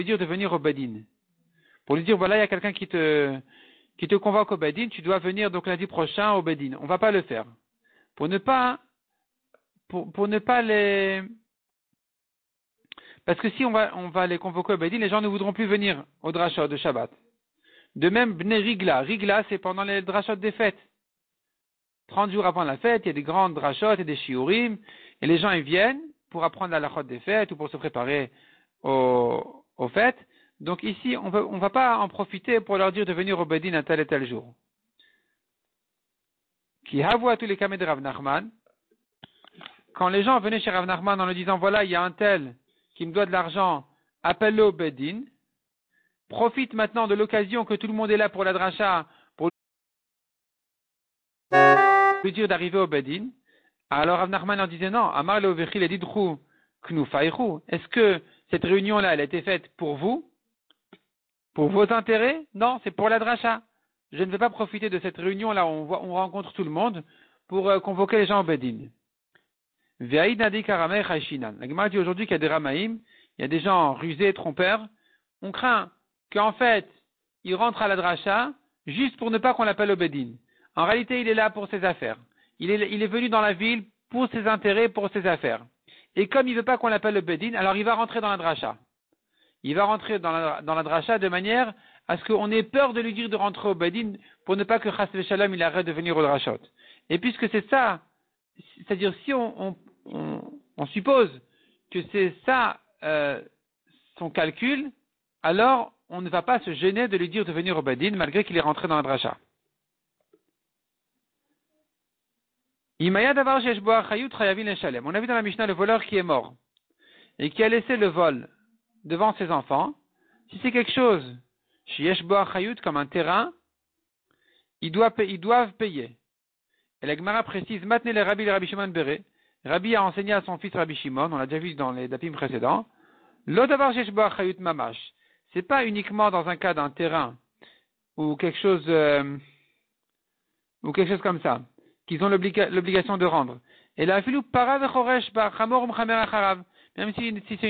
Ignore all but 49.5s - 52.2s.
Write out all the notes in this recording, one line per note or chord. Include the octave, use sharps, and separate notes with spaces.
C#3 F#4 C#5
G4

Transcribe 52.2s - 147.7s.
lui dire d'arriver au Bedin. Alors Avnachman en disait non, Amar le Ovechil et Didrou, Est-ce que cette réunion-là, elle a été faite pour vous? Pour vos intérêts? Non, c'est pour la dracha. Je ne vais pas profiter de cette réunion-là où on, rencontre tout le monde pour euh, convoquer les gens au Bedin. La Gemara dit aujourd'hui qu'il y a des Ramaïm, il y a des gens rusés, trompeurs, on craint qu'en fait, il rentre à la dracha juste pour ne pas qu'on l'appelle Obedin. En réalité, il est là pour ses affaires. Il est, il est venu dans la ville pour ses intérêts, pour ses affaires. Et comme il veut pas qu'on l'appelle Obedin, alors il va rentrer dans la dracha. il va rentrer dans la, dans la dracha de manière à ce qu'on ait peur de lui dire de rentrer au Badin pour ne pas que Chas Shalom il arrête de venir au drachot. Et puisque c'est ça, c'est-à-dire si on, on, suppose que c'est ça euh, son calcul, alors on ne va pas se gêner de lui dire de venir au Badin malgré qu'il est rentré dans la dracha. On a vu dans la Mishnah le voleur qui est mort et qui a laissé le vol devant ses enfants. Si c'est quelque chose, comme un terrain, ils doivent, payer. Et la Gemara précise, maintenant les Rabbi, le Rabbi Shimon Bere. Rabbi a enseigné à son fils Rabbi Shimon, on l'a déjà vu dans les dapim précédents. L'odavar mamash. C'est pas uniquement dans un cas d'un terrain ou quelque chose, euh, ou quelque chose comme ça qu'ils ont l'obligation de rendre. Et la filou para même si, si c'est